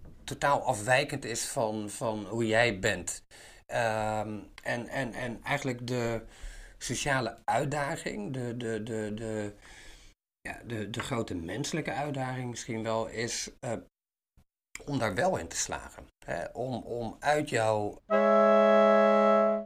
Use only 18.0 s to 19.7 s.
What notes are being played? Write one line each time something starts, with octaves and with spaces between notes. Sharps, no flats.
G#3 C#5 E5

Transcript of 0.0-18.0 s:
totaal afwijkend is van, van hoe jij bent. Um, en, en, en eigenlijk de, sociale uitdaging, de, de, de, de, ja, de, de grote menselijke uitdaging misschien wel, is uh, om daar wel in te slagen. Hè? Om, om uit jouw.